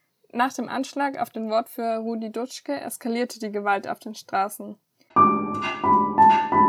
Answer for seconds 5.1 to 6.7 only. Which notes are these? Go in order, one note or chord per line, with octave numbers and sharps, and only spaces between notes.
D6
B5
A5
B5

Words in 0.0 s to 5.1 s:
Nach dem Anschlag auf den Wortführer Rudi Dutschke eskalierte die Gewalt auf den Straßen.